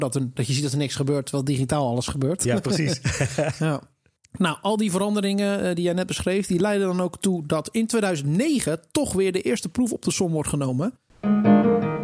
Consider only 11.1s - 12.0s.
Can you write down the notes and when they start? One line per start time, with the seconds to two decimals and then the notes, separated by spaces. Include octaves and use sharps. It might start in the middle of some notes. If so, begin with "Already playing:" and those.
11.23 D2 G#3
11.44 D#3 G#3 D4 F4
11.62 F2 A#3
11.82 D#3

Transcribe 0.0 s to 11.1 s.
Dat, er, dat je ziet dat er niks gebeurt, terwijl digitaal alles gebeurt. Ja, precies. ja. Nou, al die veranderingen eh, die jij net beschreef, die leiden dan ook toe dat in 2009 toch weer de eerste proef op de som wordt genomen.